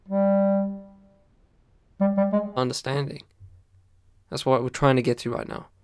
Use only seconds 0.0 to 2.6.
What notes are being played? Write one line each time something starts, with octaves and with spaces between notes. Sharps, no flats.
G3
G3
G3
G#3